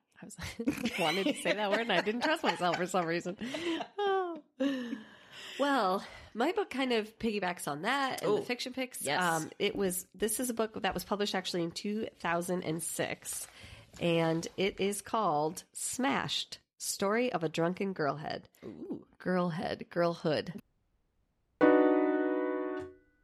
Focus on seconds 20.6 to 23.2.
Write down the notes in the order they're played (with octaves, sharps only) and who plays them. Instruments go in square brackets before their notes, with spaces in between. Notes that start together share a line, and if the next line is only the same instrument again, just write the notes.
[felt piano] D4 D#4 F#4 B4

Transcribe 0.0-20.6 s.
I was wanted to say that word and I didn't trust myself for some reason. Oh. Well, my book kind of piggybacks on that and Oh, the fiction picks. yes. Um, it was this is a book that was published actually in 2006 and it is called Smashed: Story of a Drunken Girlhead. Ooh, girlhead, girlhood.